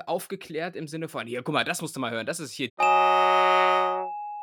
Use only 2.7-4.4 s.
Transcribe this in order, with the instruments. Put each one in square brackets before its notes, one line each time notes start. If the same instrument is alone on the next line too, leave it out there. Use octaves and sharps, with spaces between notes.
[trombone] F#3 [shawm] D#5 [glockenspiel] G#5 E7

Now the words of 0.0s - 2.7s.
aufgeklärt im Sinne von, hier, guck mal, das musst du mal hören, das ist hier